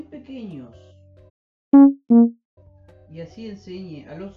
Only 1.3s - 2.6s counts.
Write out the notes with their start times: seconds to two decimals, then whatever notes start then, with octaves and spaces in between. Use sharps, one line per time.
1.73 C#4
2.10 A#3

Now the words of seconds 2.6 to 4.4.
y así enseñe a los